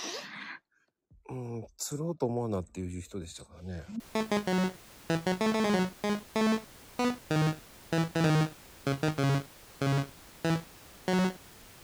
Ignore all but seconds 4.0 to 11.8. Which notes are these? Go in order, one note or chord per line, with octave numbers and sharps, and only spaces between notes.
A3
G#3
F#3
E3
F#3
A3
A3
G#3
F#3
G#3
A3
B3
D#3
E3
E3
D#3
C#3
D#3
C#3
C#3
E3
F#3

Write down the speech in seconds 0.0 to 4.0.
うん、釣ろうと思うなっていう人でしたからね。